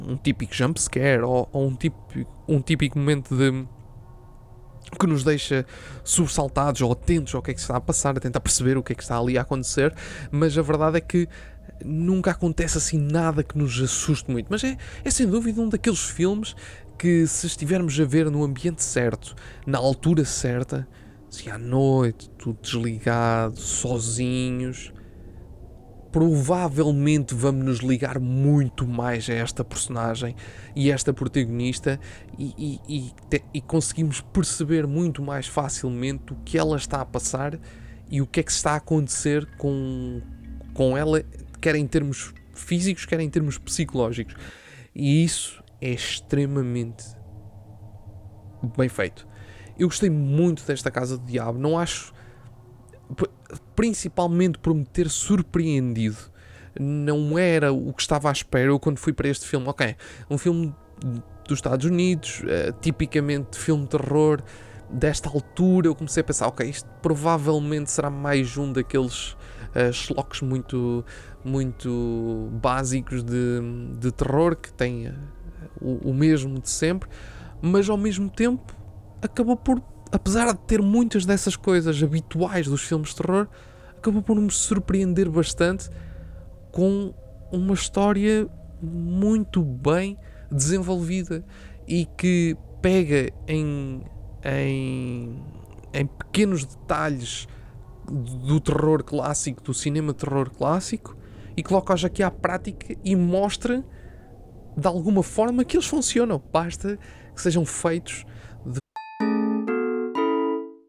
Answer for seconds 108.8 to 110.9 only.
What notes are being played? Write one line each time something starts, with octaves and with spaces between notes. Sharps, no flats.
A5
A3 C#4 G#4 A5
B3 F#4 A4
C#4 E4 A4 B5